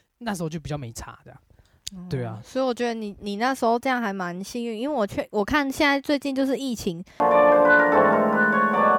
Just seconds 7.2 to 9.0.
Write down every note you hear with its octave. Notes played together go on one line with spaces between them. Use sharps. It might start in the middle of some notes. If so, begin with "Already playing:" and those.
Already playing: F#2 D3 F3 A#3
D5
C5
B4
A#4
G#2 E3 A3 C4 A4
A#4
B4
C#5
B2 F#3 B3 D5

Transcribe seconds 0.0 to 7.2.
那时候就比较没差这样。对啊，所以我觉得你你那时候这样还蛮幸运，因为我确我看现在最近就是疫情，